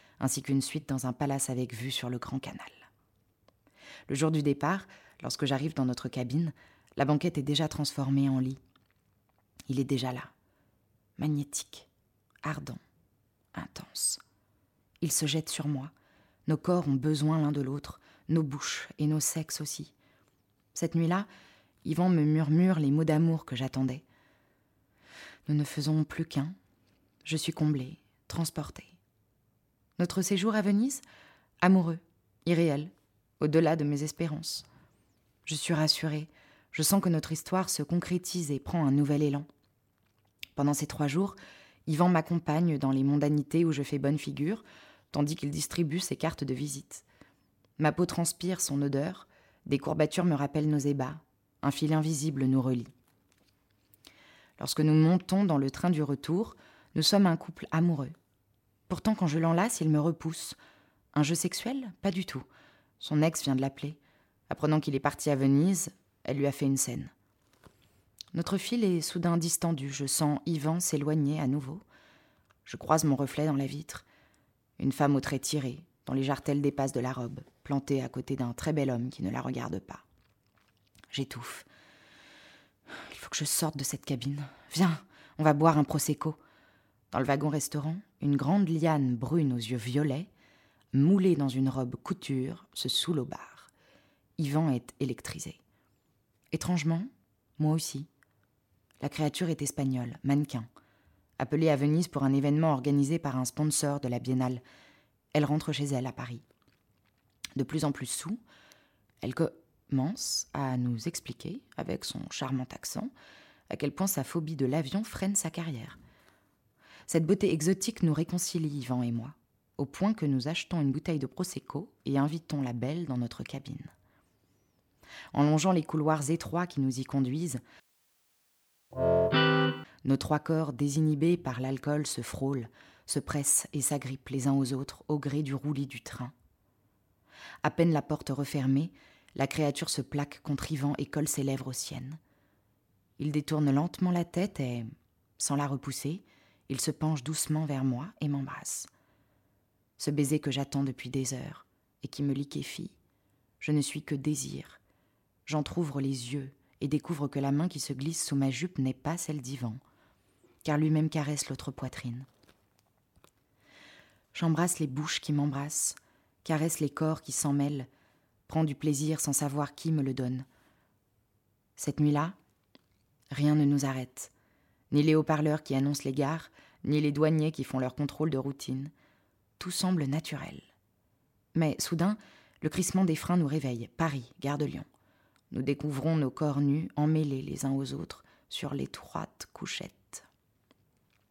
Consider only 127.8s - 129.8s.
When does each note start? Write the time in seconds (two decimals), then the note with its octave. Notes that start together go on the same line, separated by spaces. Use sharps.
128.93 F2 C3
129.32 D#3 C4 G4 B4